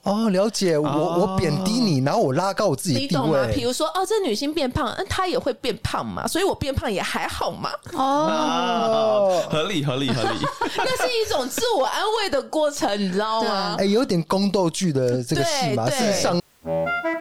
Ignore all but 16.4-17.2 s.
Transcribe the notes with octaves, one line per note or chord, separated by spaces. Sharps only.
E2
F5
E4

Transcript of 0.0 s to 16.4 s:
哦，了解，我我贬低你，然后我拉高我自己的地位。你懂吗？比如说，哦，这女性变胖，那她也会变胖嘛，所以我变胖也还好嘛。哦，合理合理合理，那是一种自我安慰的过程，你知道吗？哎，有点宫斗剧的这个戏嘛，是上。